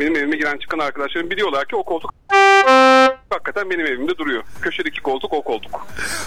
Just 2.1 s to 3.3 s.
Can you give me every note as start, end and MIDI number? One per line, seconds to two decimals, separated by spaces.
2.31 2.60 67
2.65 3.05 60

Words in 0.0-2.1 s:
benim evime giren çıkan arkadaşlarım biliyorlar ki o koltuk